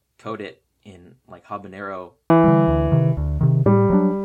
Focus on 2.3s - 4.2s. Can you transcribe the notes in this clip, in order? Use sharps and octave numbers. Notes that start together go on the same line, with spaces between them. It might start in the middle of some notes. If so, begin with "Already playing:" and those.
Already playing: E3
D3 G3
D2
C3 D#3
D2
C3 D#3
A2 G3
F#3 A3 D4